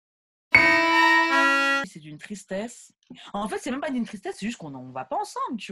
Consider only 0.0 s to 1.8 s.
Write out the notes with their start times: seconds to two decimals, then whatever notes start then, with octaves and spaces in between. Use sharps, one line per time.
0.55 D#4 E4 C#7
0.91 A#5
1.30 C#4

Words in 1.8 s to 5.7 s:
C'est d'une tristesse. En fait, c'est même pas d'une tristesse, c'est juste qu'on on va pas ensemble, tu